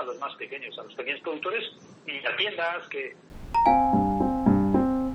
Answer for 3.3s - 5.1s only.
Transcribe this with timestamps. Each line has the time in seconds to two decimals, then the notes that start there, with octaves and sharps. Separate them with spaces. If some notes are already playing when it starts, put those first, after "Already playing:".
3.55 A#5
3.66 C4 F5 G#5
3.93 G2
4.20 C4
4.46 G2
4.74 C4